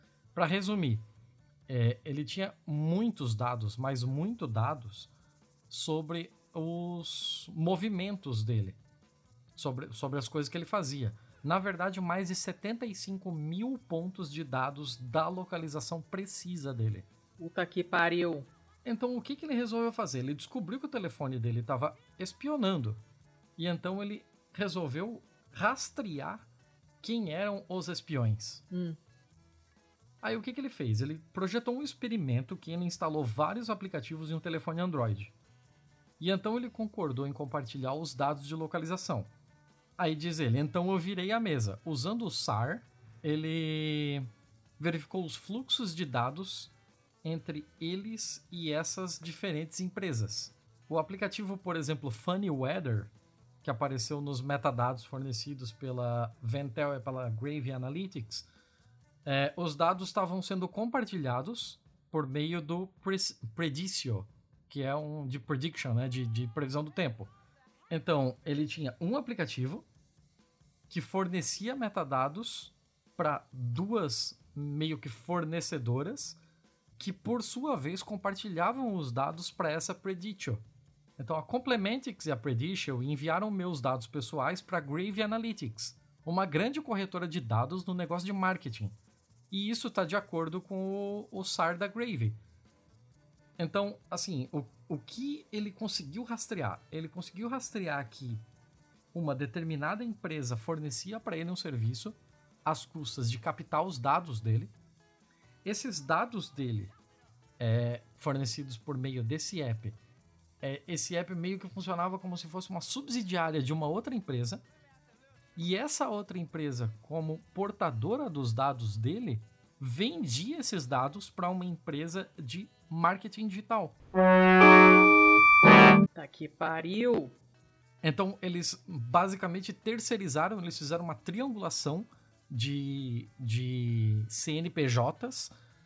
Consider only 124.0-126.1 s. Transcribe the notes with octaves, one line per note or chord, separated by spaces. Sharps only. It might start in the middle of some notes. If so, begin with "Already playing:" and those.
F#3
D#4 G#4 D6
C2 F#2 B2 D#3 G3 A3